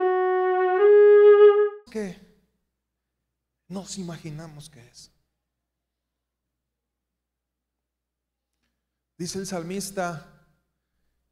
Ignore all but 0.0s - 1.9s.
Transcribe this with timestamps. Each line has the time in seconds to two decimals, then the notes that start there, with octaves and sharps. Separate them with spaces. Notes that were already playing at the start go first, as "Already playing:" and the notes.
Already playing: F#4
0.79 G#4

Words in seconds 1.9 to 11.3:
que nos imaginamos que es? Dice el salmista,